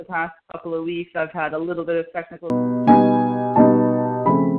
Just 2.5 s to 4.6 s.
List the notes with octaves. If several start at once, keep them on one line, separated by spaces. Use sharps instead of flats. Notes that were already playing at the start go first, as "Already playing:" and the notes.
Already playing: B2 G3 B3 D#4
B2 G3 B3 D#4 G#5
B2 G3 B3 D#4 A5
C#3 F3 A3 C4 B5